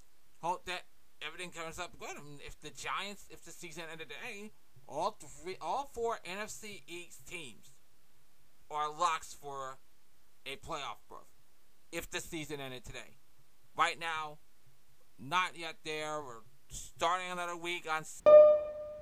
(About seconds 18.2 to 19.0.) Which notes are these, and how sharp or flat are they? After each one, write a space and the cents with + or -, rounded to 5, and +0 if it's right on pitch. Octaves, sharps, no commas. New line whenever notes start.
D5 +45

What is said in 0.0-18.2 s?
hope that everything comes up good. I mean, if the Giants, if the season ended today, all three, all four NFC East teams are locks for a playoff berth if the season ended today. Right now, not yet there. We're starting another week on